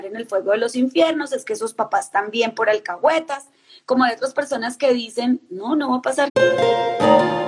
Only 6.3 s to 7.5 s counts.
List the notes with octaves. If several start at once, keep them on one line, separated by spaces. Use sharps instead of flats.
F4 C5
A#4 F5
D#2 A2 D#4 D5 A#5
F4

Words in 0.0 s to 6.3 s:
en el fuego de los infiernos, es que esos papás también por alcahuetas, como hay otras personas que dicen, no, no va a pasar